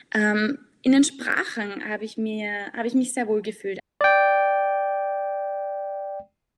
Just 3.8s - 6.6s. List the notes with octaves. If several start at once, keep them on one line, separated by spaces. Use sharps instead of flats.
D5 G5